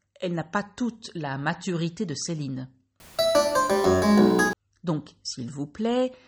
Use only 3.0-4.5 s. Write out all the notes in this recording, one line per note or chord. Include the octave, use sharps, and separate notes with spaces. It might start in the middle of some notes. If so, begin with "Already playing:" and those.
E5
D4
C5
G3
F#2
G#3
B1
G#4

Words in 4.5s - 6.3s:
Donc, s'il vous plaît,